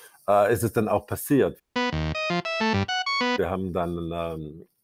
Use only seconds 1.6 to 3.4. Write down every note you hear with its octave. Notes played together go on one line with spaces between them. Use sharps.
B3
D#2
D#5
F3
E5
A3
G2
F#5
C#6
B3